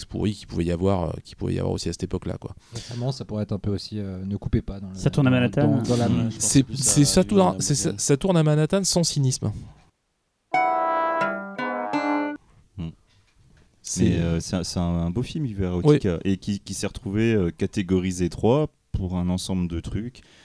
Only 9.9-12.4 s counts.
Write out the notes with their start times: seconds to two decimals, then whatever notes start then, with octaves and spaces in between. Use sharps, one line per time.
10.54 A#1 G2 E4 F#5
11.21 G3
11.58 G#2 B3
11.93 D4